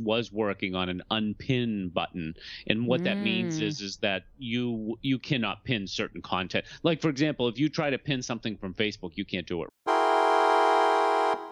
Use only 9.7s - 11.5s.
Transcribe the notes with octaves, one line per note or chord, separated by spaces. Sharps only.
E4 F#4 G#4 A#4 G5 C6